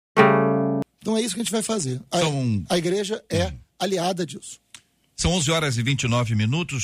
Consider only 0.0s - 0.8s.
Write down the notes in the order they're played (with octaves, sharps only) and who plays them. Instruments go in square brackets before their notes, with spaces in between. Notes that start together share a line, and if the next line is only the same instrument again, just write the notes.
[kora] C#3 G3 A3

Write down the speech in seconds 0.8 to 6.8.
Então é isso que a gente vai fazer. A, Então- a igreja é aliada disso. São 11 horas e 29 minutos.